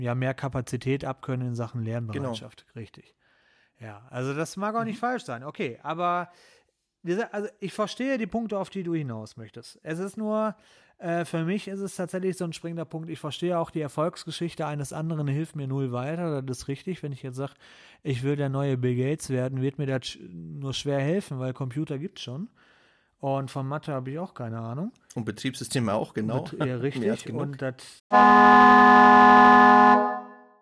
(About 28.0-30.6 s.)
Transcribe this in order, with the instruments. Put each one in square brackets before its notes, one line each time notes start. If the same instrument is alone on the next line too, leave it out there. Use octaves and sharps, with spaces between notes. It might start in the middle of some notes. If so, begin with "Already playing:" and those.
[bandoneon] G#3 B3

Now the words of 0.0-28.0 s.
ja mehr Kapazität abkönnen in Sachen Lernbereitschaft. Richtig. Ja, also das mag auch nicht falsch sein. Okay, aber also ich verstehe die Punkte, auf die du hinaus möchtest. Es ist nur, äh, für mich ist es tatsächlich so ein springender Punkt. Ich verstehe auch die Erfolgsgeschichte eines anderen hilft mir null weiter. Das ist richtig. Wenn ich jetzt sage, ich will der neue Bill Gates werden, wird mir das nur schwer helfen, weil Computer gibt's schon. Und von Mathe habe ich auch keine Ahnung. Und Betriebssysteme auch, genau. Bet- Ja, richtig. Und das